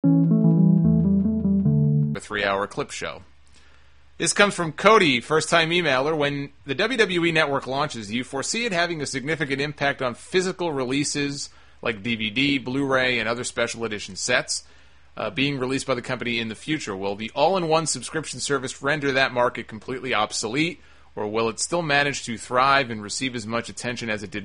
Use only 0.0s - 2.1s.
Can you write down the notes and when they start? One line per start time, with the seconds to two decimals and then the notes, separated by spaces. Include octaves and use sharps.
0.04 E3 C#4
0.31 A3
0.44 E3
0.57 G3
0.84 E2 A3
1.05 G3
1.25 E2 A3
1.45 G3
1.65 D3 A3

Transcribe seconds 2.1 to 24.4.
a three hour clip show. This comes from Cody, first time emailer. When the WWE Network launches, do you foresee it having a significant impact on physical releases like DVD, Blu ray, and other special edition sets? Uh, being released by the company in the future? Will the all in one subscription service render that market completely obsolete, or will it still manage to thrive and receive as much attention as it did